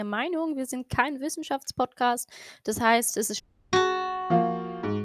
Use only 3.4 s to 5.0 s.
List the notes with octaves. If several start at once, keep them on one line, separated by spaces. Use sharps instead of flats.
F#4 A5
F3 A#3 F4
G#2